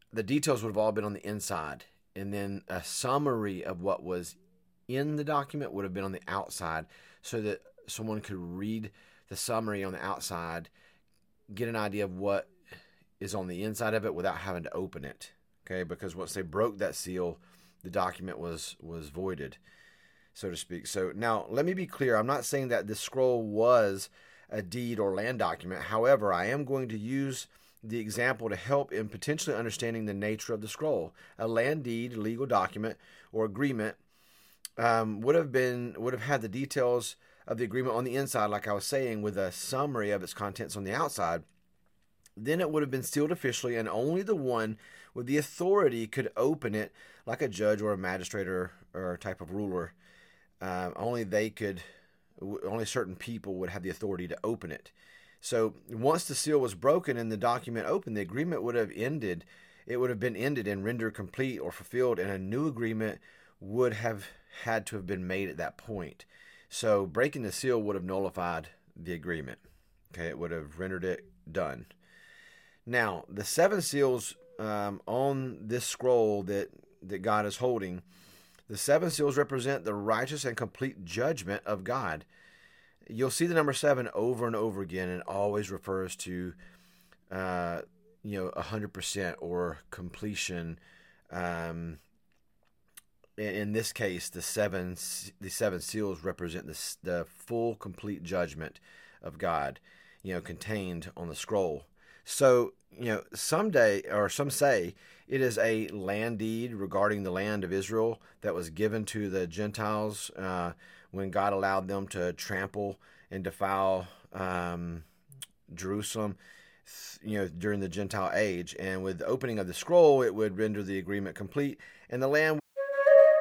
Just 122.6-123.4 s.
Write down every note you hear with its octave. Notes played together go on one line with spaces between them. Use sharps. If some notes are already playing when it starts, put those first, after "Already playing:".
C#5
C#5
D#5
D#5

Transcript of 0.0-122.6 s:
the details would have all been on the inside, and then a summary of what was in the document would have been on the outside so that someone could read the summary on the outside, get an idea of what is on the inside of it without having to open it. Okay, because once they broke that seal, the document was was voided, so to speak. So now let me be clear. I'm not saying that this scroll was a deed or land document. However, I am going to use the example to help in potentially understanding the nature of the scroll. A land deed, legal document, or agreement um, would have been would have had the details of the agreement on the inside, like I was saying, with a summary of its contents on the outside. Then it would have been sealed officially, and only the one with the authority could open it, like a judge or a magistrate or, or type of ruler. Um, only they could, only certain people would have the authority to open it. So once the seal was broken and the document opened, the agreement would have ended. It would have been ended and rendered complete or fulfilled, and a new agreement would have had to have been made at that point. So breaking the seal would have nullified the agreement. Okay, it would have rendered it done. Now, the seven seals um, on this scroll that, that God is holding, the seven seals represent the righteous and complete judgment of God you'll see the number seven over and over again, and always refers to, uh, you know, hundred percent or completion. Um, in this case, the seven the seven seals represent the, the full, complete judgment of God, you know, contained on the scroll. So, you know, someday, or some say, it is a land deed regarding the land of Israel that was given to the Gentiles uh, when God allowed them to trample and defile um, Jerusalem you know during the gentile age. And with the opening of the scroll it would render the agreement complete and the land